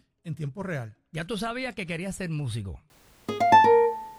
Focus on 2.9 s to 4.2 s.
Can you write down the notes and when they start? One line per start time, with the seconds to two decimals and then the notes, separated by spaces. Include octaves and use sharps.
3.29 G#4
3.40 F5
3.52 A5
3.64 A#4